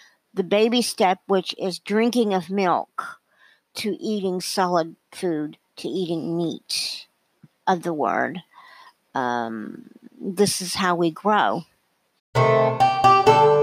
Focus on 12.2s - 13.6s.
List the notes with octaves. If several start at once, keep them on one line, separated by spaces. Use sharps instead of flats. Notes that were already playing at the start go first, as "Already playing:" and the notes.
C3 D#3 A3
G4
G4
D3 G3 A4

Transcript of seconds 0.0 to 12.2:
the baby step, which is drinking of milk, to eating solid food, to eating meat of the word. Um, this is how we grow.